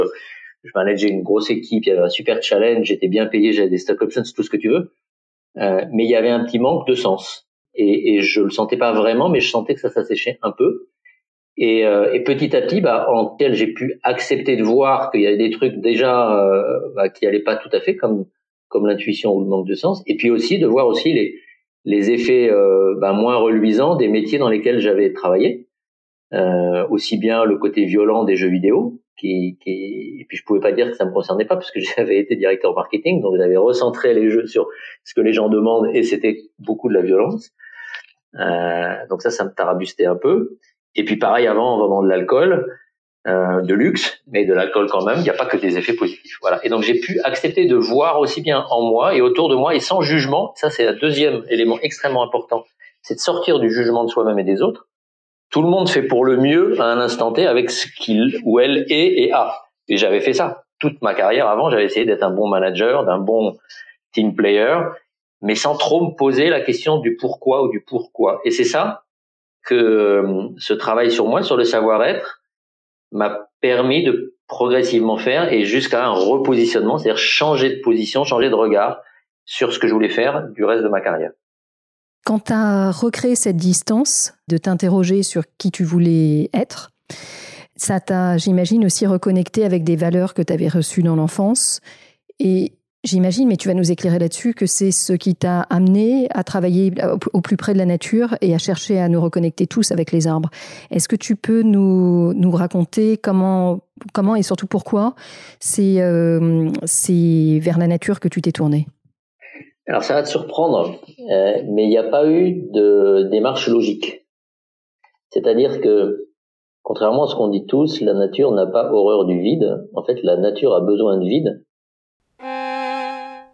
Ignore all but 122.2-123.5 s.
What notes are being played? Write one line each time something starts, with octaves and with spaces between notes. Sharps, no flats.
C4 G#5